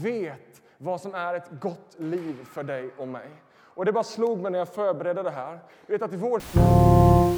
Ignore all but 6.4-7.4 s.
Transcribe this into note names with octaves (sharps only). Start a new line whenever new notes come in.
D1 F3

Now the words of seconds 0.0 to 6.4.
vet vad som är ett gott liv för dig och mig. Och Det bara slog mig när jag förberedde det här. Du vet att I vår